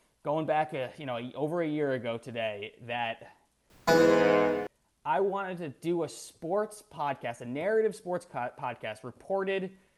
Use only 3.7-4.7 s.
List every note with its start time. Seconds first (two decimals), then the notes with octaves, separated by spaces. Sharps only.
3.88 G#2 E3 B3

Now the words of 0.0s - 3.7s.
going back, a, you know, over a year ago today, that